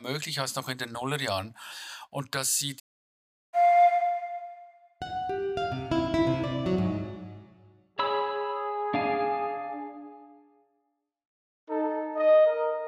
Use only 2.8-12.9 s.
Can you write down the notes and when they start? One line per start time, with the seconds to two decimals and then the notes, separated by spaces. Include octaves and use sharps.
3.54 F5
5.02 F#5
5.29 G4
5.57 F5
5.72 C3
5.91 E4
6.14 E4
6.27 C3
6.44 D5
6.66 F#3
6.78 G#2
7.99 G#4 C#5 B5 E6
8.94 D4 F5 G#5
11.70 D#4 A4
12.16 D#5
12.46 A#4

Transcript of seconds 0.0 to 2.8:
möglich als noch in den Nullerjahren. Und das sieht